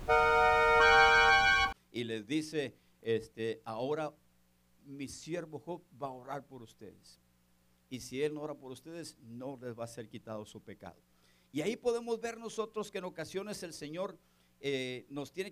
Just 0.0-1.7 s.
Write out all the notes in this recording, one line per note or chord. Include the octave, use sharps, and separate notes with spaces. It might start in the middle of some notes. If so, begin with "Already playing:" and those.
A#4 D#5 F#5
G5 C#6 F#6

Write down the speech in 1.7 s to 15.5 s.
y les dice, este, ahora mi siervo Job va a orar por ustedes. Y si él no ora por ustedes, no les va a ser quitado su pecado. Y ahí podemos ver nosotros que en ocasiones el Señor eh, nos tiene